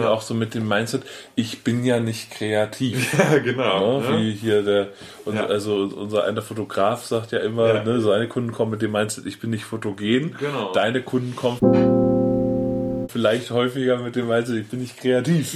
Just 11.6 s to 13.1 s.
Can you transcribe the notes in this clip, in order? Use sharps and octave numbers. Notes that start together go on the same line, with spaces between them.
A#2 G3 C4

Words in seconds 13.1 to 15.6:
vielleicht häufiger mit dem Mindset, ich bin nicht kreativ.